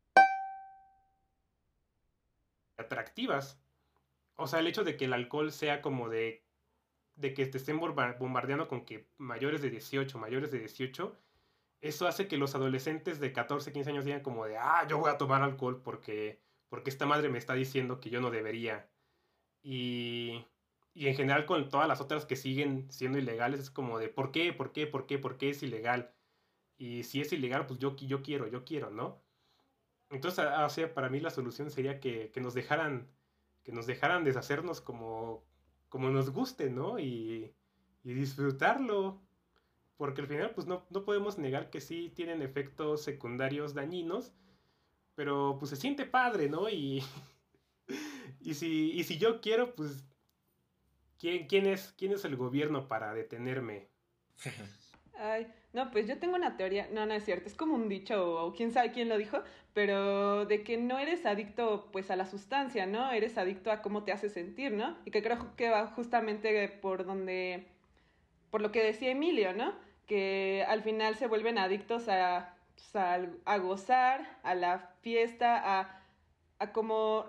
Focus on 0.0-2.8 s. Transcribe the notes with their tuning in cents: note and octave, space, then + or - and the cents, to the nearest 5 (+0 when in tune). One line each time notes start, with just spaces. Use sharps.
G5 -20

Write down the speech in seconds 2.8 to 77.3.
atractivas. O sea, el hecho de que el alcohol sea como de de que te estén bombardeando con que mayores de 18, mayores de 18, eso hace que los adolescentes de 14, 15 años digan como de, ah, yo voy a tomar alcohol porque, porque esta madre me está diciendo que yo no debería. Y, y en general con todas las otras que siguen siendo ilegales es como de, ¿por qué? ¿Por qué? ¿Por qué? ¿Por qué es ilegal? Y si es ilegal, pues yo, yo quiero, yo quiero, ¿no? Entonces, o sea, para mí la solución sería que, que nos dejaran, que nos dejaran deshacernos como, como nos guste, ¿no? Y, y disfrutarlo. Porque al final, pues no, no podemos negar que sí tienen efectos secundarios dañinos, pero pues se siente padre, ¿no? Y, y, si, y si yo quiero, pues, ¿quién, quién, es, ¿quién es el gobierno para detenerme? Ay, no, pues yo tengo una teoría, no, no es cierto, es como un dicho o quién sabe quién lo dijo, pero de que no eres adicto pues a la sustancia, ¿no? Eres adicto a cómo te hace sentir, ¿no? Y que creo que va justamente por donde, por lo que decía Emilio, ¿no? Que al final se vuelven adictos a, pues, a, gozar, a la fiesta, a, a como